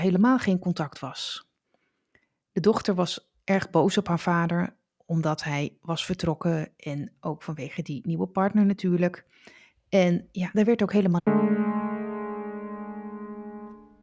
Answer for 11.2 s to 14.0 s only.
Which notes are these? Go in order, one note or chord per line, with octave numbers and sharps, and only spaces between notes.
D3 G#3 A3